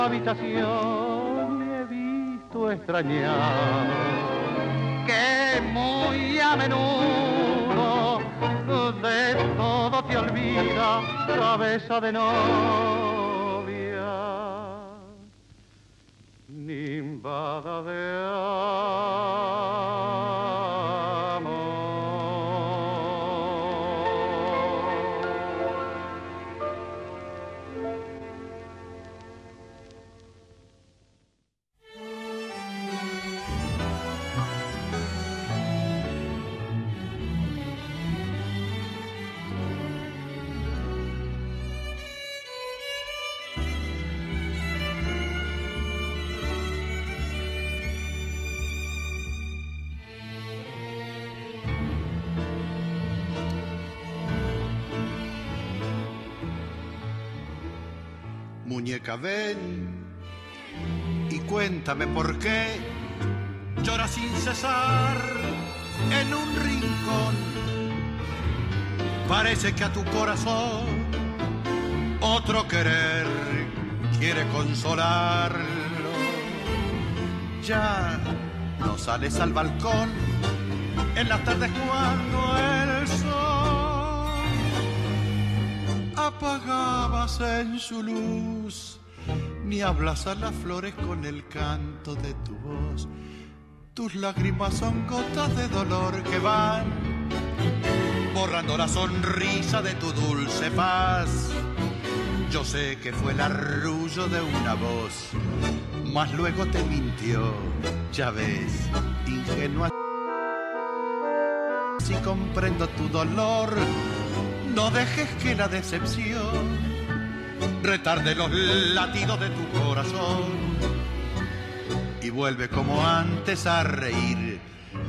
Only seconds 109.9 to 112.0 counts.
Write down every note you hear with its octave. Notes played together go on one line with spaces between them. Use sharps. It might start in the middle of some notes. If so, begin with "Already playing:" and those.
Already playing: B3 A#4
E4 G4
B3 A#4
D4 G4
B3 B4